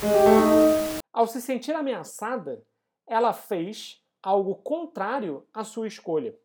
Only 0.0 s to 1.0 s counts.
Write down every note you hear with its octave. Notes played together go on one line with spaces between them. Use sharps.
G#3
G4
A3
D#4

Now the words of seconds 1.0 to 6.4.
Ao se sentir ameaçada, ela fez algo contrário à sua escolha.